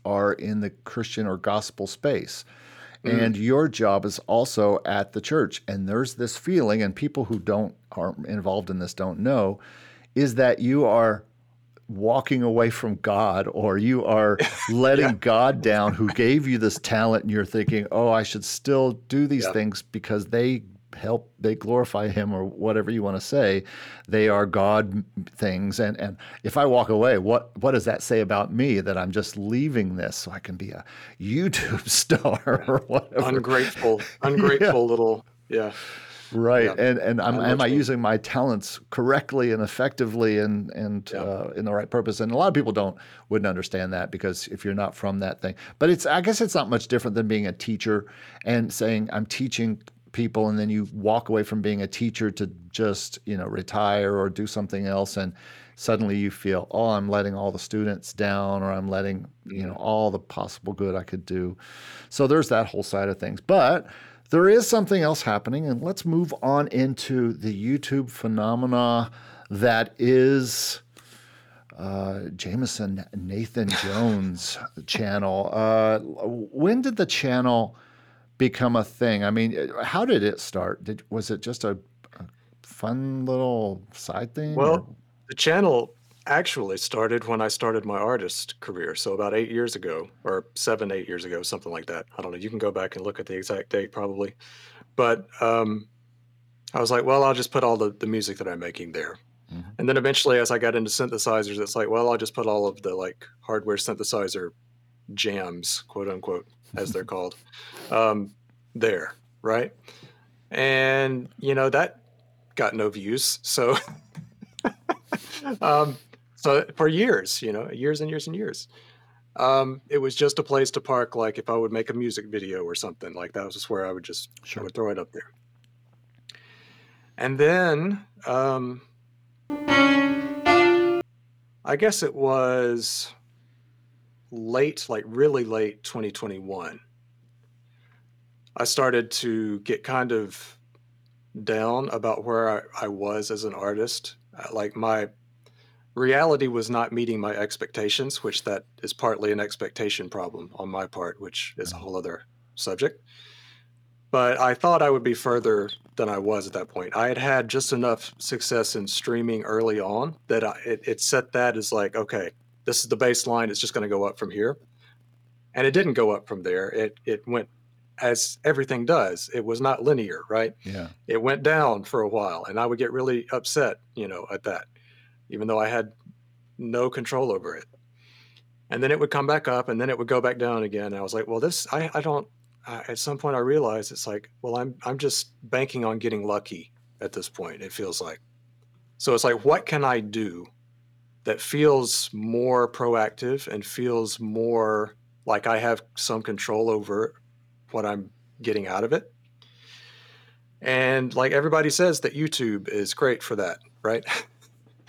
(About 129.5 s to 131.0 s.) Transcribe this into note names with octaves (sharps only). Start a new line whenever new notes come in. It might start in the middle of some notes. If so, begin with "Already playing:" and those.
Already playing: D4
C#4 D4
D4 F4